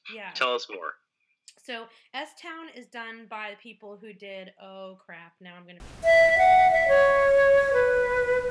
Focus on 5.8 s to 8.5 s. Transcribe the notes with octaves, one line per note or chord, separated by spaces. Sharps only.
E5
F#5
E5
C#5
B4